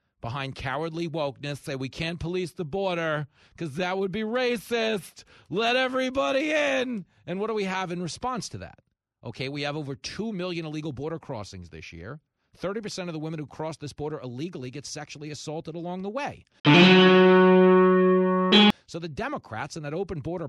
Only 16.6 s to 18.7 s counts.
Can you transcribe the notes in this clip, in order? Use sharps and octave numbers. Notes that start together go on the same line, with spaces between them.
D3
F3
F#3
G#3